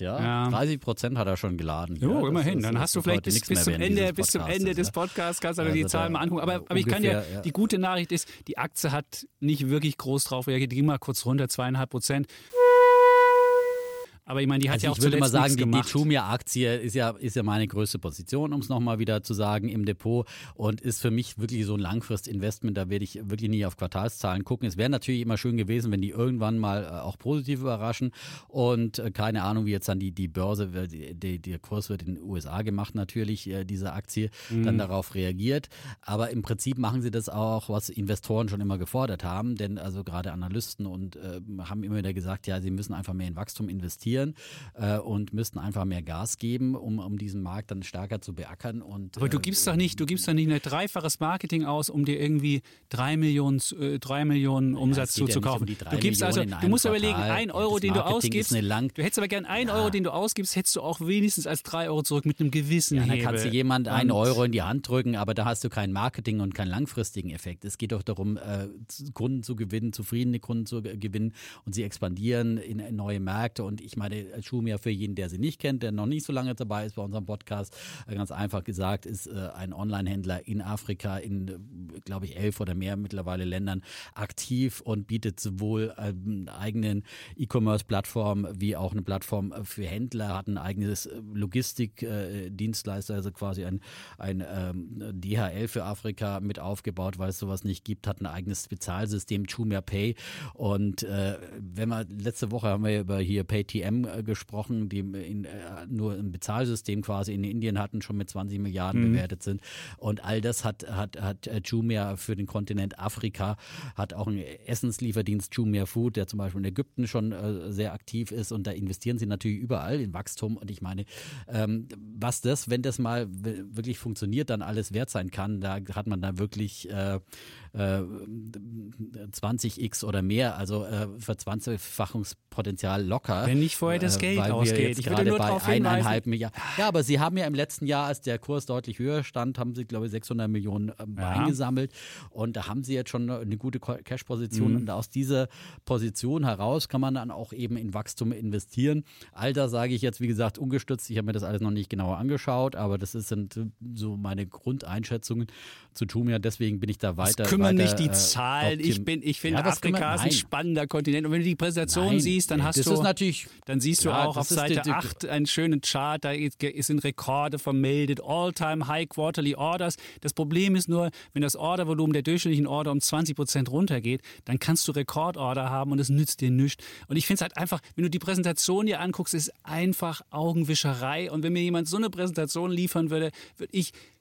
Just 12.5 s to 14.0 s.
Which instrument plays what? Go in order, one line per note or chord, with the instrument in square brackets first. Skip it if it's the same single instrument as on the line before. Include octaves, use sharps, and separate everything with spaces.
[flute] B4